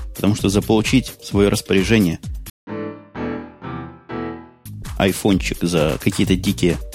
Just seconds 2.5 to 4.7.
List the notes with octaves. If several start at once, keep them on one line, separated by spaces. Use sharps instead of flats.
G#2 E3 A3 D4
E1 E2 B2 A3 D4
E2 C3 F3
E2 B2 A3 E4